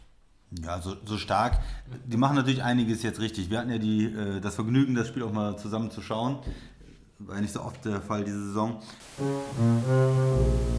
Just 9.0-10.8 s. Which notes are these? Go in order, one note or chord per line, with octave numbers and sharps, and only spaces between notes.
C#3
A#2
C3
A#1